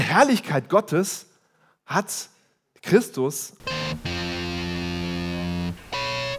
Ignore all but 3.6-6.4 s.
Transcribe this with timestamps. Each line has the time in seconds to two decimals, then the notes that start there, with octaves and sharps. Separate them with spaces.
3.67 D#2 C5
4.05 F2 F3
5.94 C#5 B5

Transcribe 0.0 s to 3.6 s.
Herrlichkeit Gottes hat Christus